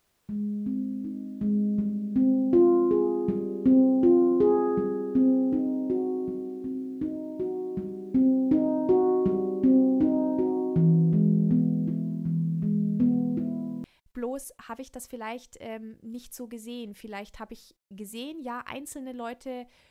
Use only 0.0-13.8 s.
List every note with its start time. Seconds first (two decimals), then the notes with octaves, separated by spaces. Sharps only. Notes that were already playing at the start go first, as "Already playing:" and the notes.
0.29 G#3
0.66 C4
1.04 D#4
1.41 G#3
1.78 G3
2.16 C4
2.53 F4
2.91 G#4
3.28 G3
3.66 C4
4.03 F4
4.40 G#4
4.77 G3
5.15 C4
5.52 D#4
5.90 F#4
6.28 G3
6.64 C4
7.01 D#4
7.40 F#4
7.77 G3
8.14 C4
8.51 D#4
8.89 F#4
9.26 G3
9.63 C4
10.01 D#4
10.39 F#4
10.76 E3
11.13 G#3
11.51 B3
11.88 E4
12.25 E3
12.62 G#3
13.00 B3
13.37 E4